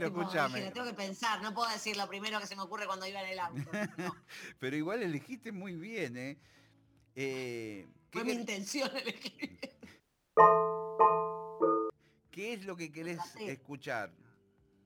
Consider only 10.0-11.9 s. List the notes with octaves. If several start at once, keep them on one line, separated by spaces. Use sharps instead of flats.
A4 E5 A5 C6
A4 E5 A5 C6
E4 A4 C5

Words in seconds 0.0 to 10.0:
Pero escúchame. tengo que pensar, no puedo decir lo primero que se me ocurre cuando iba en el auto. pero igual elegiste muy bien, ¿eh? eh Fue mi intención elegir.